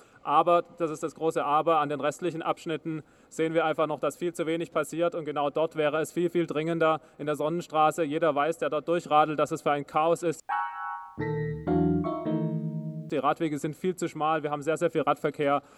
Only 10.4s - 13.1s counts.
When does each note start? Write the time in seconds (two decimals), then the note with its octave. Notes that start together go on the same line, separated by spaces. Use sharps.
10.49 G5 G#5 A#5 C#6 E6 F#6
11.18 D2 A#2 D#3 A4 A#6 B6
11.67 E2 E3 F#3 D4 F#4 F5
12.04 D#4 F4 E5 C#6
12.25 D#3 E3 A3 D#4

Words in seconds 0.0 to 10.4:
Aber, das ist das große Aber, an den restlichen Abschnitten sehen wir einfach noch, dass viel zu wenig passiert. Und genau dort wäre es viel, viel dringender in der Sonnenstraße. Jeder weiß, der dort durchradelt, dass es für ein Chaos ist.